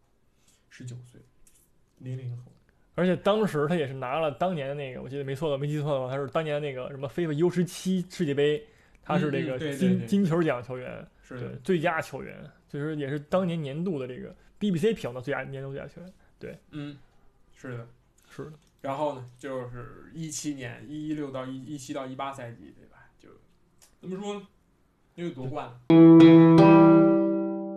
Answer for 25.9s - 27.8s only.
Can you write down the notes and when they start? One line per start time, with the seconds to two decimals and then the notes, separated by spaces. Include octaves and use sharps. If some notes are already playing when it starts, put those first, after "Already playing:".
Already playing: E3
26.20 E3
26.58 G3